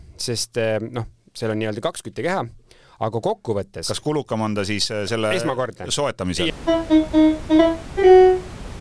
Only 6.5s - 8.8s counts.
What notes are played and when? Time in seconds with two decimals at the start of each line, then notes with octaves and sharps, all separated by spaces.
6.67 E4
6.90 D#4
7.14 D#4
7.50 D#4
7.59 E4
7.97 G4
8.03 F#4